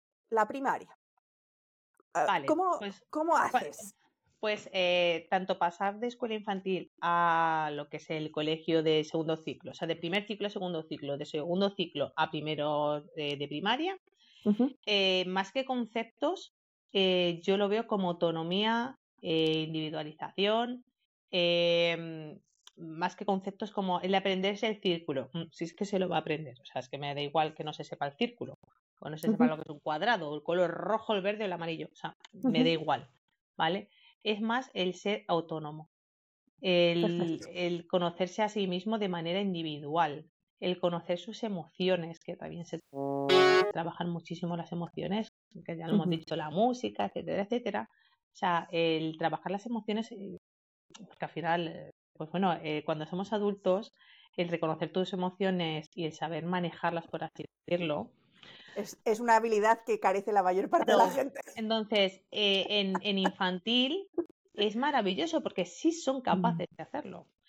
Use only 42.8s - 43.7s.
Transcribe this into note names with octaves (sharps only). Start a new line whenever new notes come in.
C#3
F#3 F#4 G#4 D#5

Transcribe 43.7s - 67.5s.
trabajan muchísimo las emociones, que ya lo hemos dicho, la música, etcétera, etcétera. O sea, el trabajar las emociones, eh, porque al final pues bueno, eh, cuando somos adultos, el reconocer tus emociones y el saber manejarlas, por así decirlo, es, es, una habilidad que carece la mayor parte de la gente. Entonces, eh, en, en, infantil es maravilloso porque sí son capaces de hacerlo.